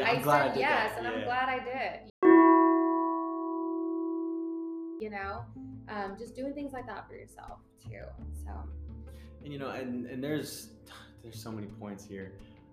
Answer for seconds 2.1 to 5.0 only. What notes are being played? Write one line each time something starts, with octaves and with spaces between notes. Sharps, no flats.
E4 F#4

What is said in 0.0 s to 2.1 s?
Yeah, I I said did yes, that. and I'm glad I did.